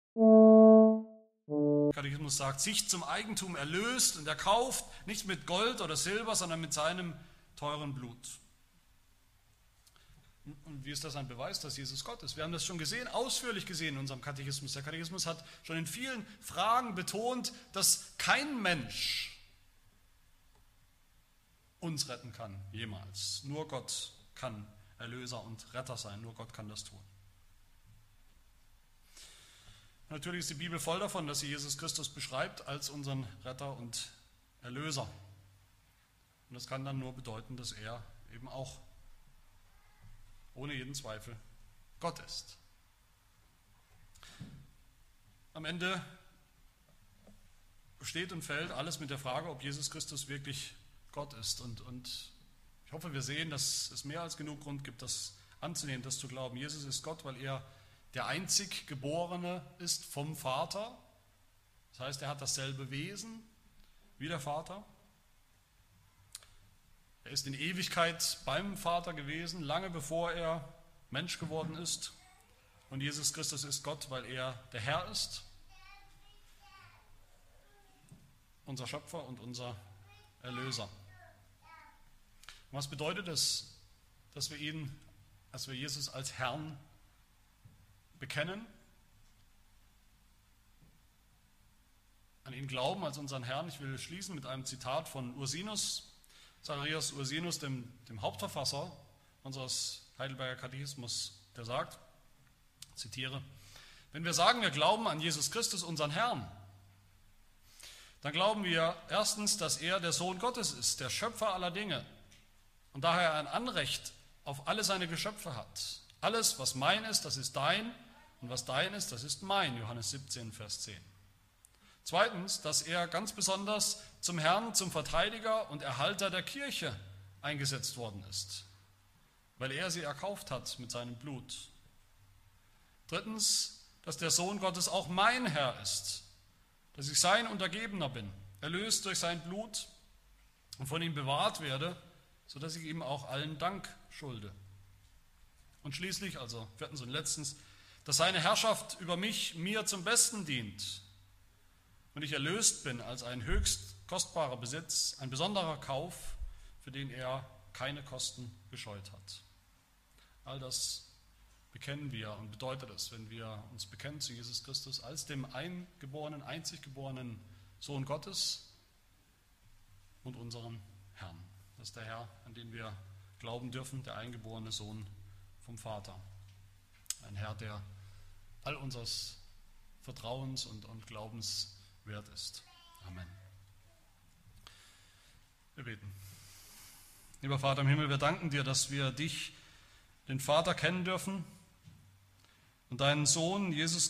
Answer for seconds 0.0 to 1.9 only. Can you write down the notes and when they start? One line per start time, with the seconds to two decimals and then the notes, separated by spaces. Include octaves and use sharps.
0.18 A3
1.50 D3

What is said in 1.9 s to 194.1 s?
Katechismus sagt, sich zum Eigentum erlöst und erkauft, nicht mit Gold oder Silber, sondern mit seinem teuren Blut. Und wie ist das ein Beweis, dass Jesus Gott ist? Wir haben das schon gesehen, ausführlich gesehen in unserem Katechismus. Der Katechismus hat schon in vielen Fragen betont, dass kein Mensch uns retten kann, jemals. Nur Gott kann Erlöser und Retter sein, nur Gott kann das tun. Natürlich ist die Bibel voll davon, dass sie Jesus Christus beschreibt als unseren Retter und Erlöser. Und das kann dann nur bedeuten, dass er eben auch ohne jeden Zweifel Gott ist. Am Ende steht und fällt alles mit der Frage, ob Jesus Christus wirklich Gott ist. Und, und ich hoffe, wir sehen, dass es mehr als genug Grund gibt, das anzunehmen, das zu glauben. Jesus ist Gott, weil er der einzig Geborene ist vom Vater. Das heißt, er hat dasselbe Wesen wie der Vater. Er ist in Ewigkeit beim Vater gewesen, lange bevor er Mensch geworden ist. Und Jesus Christus ist Gott, weil er der Herr ist, unser Schöpfer und unser Erlöser. Was bedeutet es, dass wir ihn, dass wir Jesus als Herrn bekennen, an ihn glauben als unseren Herrn? Ich will schließen mit einem Zitat von Ursinus, Zacharias Ursinus, dem, dem Hauptverfasser unseres Heidelberger Katechismus, der sagt, zitiere, wenn wir sagen, wir glauben an Jesus Christus, unseren Herrn, dann glauben wir erstens, dass er der Sohn Gottes ist, der Schöpfer aller Dinge und daher ein Anrecht auf alle seine Geschöpfe hat. Alles, was mein ist, das ist dein und was dein ist, das ist mein. Johannes 17, Vers 10. Zweitens, dass er ganz besonders zum Herrn, zum Verteidiger und Erhalter der Kirche eingesetzt worden ist, weil er sie erkauft hat mit seinem Blut. Drittens, dass der Sohn Gottes auch mein Herr ist, dass ich sein Untergebener bin, erlöst durch sein Blut und von ihm bewahrt werde, sodass ich ihm auch allen Dank schulde. Und schließlich, also viertens und letztens, dass seine Herrschaft über mich mir zum Besten dient und ich erlöst bin als ein höchst kostbarer Besitz, ein besonderer Kauf, für den er keine Kosten gescheut hat. All das bekennen wir und bedeutet es, wenn wir uns bekennen zu Jesus Christus als dem eingeborenen, einzig geborenen Sohn Gottes und unseren Herrn. Das ist der Herr, an den wir glauben dürfen, der eingeborene Sohn vom Vater. Ein Herr, der all unseres Vertrauens und, und Glaubens wert ist. Amen. Wir beten. Lieber Vater im Himmel, wir danken dir, dass wir dich, den Vater, kennen dürfen und deinen Sohn, Jesus